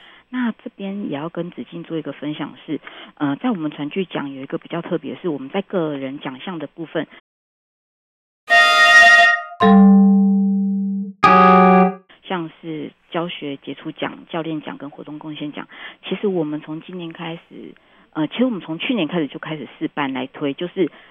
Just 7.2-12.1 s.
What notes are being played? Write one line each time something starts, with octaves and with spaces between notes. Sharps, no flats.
D#5 F5 A#6
G3 A4 F5 C6
F#3 G4 G#4